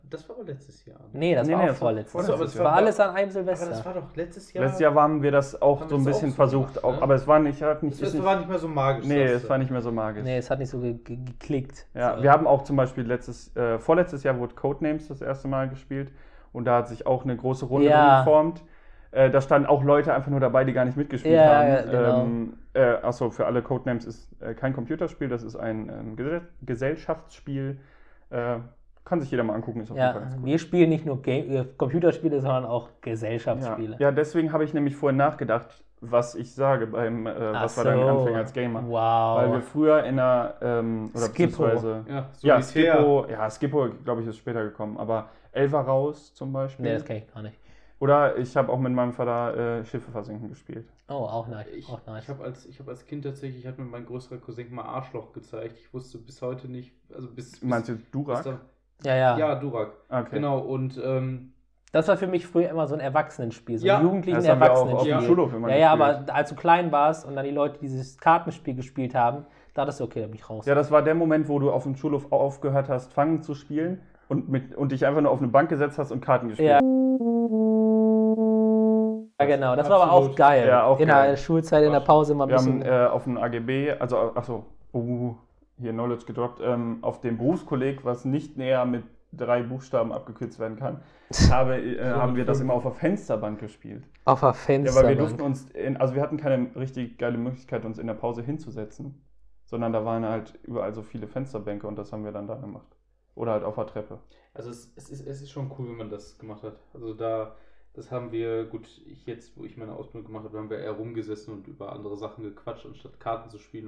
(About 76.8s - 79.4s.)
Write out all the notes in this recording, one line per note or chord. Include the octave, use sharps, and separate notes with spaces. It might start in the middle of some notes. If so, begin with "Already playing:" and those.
Already playing: C4
A#3
A3
A3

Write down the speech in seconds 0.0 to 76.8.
Das war aber letztes Jahr. ne? Nee, das Nee, war nee, auch vorletztes. aber Das war alles an einem Aber das Silvester. war doch letztes Jahr. Letztes Jahr haben wir das auch so ein bisschen auch so versucht, gemacht, auch, ne? aber es war nicht, hat nicht, Das ist nicht war nicht mehr so magisch. nee, es war nicht mehr so magisch. Nee, es hat nicht so ge ge geklickt. Ja, so. wir haben auch zum Beispiel letztes, äh, vorletztes Jahr wurde Codenames das erste Mal gespielt und da hat sich auch eine große Runde Ja. geformt. Äh, da standen auch Leute einfach nur dabei, die gar nicht mitgespielt Ja, haben. ja, genau. ähm, äh, achso, für alle Codenames ist äh, kein Computerspiel, das ist ein ähm, Gesell Gesellschaftsspiel. Äh, kann sich jeder mal angucken, ist auf jeden Fall Ja, ganz cool. wir spielen nicht nur Game äh, Computerspiele, sondern auch Ja, Gesellschaftsspiele. ja, deswegen habe ich nämlich vorhin nachgedacht, was ich sage beim, äh, was war dein so. Anfang als Gamer? Wow. Weil wir früher in einer, ähm, oder Skippo. beziehungsweise, Ja, ja, Solitär. Skippo, ja, Skippo, glaube ich, ist später gekommen, aber Elva raus zum Beispiel. nee, das kenne ich gar nicht. Oder ich habe auch mit meinem Vater äh, Schiffe versinken gespielt. Oh, auch nice. Ich, auch nice. ich habe als, ich hab als Kind tatsächlich, ich habe mir mein größerer Cousin mal Arschloch gezeigt. Ich wusste bis heute nicht, also bis. bis Meinst du bis Durak? da, ja, ja, ja, Durak. Okay. Genau, und ähm, Das war für mich früher immer so ein Erwachsenenspiel, so Ja, ein jugendlichen Das haben wir auch auf Erwachsenenspiel. dem Schulhof immer ja, ja, aber als du klein warst und dann die Leute dieses Kartenspiel gespielt haben, da dachtest du, okay, da bin ich raus. Ja, das war der Moment, wo du auf dem Schulhof aufgehört hast, Fangen zu spielen und, mit, und dich einfach nur auf eine Bank gesetzt hast und Karten gespielt Ja,